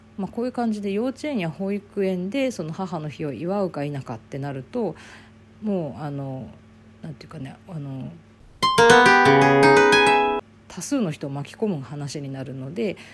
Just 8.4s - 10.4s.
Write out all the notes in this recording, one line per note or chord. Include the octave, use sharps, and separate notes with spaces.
C6
A#3
B3
G4
C#3
G#4
D#4
B4
G#5
E5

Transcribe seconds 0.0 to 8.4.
まあ、こういう感じで幼稚園や保育園でその母の日を祝うか否かってなるともうあのなんていうかねあの